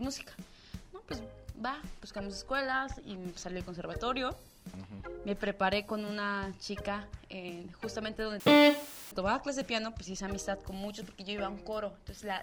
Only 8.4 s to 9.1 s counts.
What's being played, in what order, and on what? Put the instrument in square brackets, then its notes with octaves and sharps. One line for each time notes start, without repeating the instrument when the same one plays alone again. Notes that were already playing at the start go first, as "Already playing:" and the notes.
[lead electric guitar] D4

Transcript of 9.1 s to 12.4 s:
tomaba clase de piano, pues hice amistad con muchos porque yo iba a un coro. Entonces la,